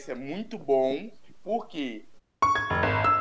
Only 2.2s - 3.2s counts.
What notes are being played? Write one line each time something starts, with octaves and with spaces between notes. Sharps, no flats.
C#6
G#6
F1
G#1
E6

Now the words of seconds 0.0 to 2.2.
Isso é muito bom porque